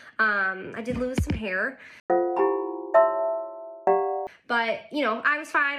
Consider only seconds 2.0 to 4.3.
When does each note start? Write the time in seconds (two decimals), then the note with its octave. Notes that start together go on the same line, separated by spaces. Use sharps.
2.10 F4 A4 C5 F5 F#5
2.37 E4 G4 G#5 A#5 B5
2.94 C#5 E5 A5 C6 E6
3.87 G4 D5 F5 F#5 A#5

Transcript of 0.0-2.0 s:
Um, I did lose some hair,